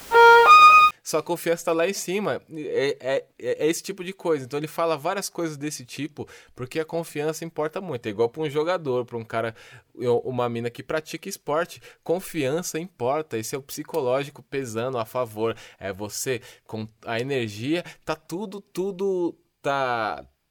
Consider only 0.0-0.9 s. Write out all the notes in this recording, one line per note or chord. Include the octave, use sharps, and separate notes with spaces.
A#4
D#6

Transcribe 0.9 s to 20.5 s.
sua confiança tá lá em cima. É, é, é esse tipo de coisa. Então ele fala várias coisas desse tipo, porque a confiança importa muito. É igual pra um jogador, pra um cara, uma mina que pratica esporte. Confiança importa. Esse é o psicológico pesando a favor. É você com a energia, tá tudo, tudo tá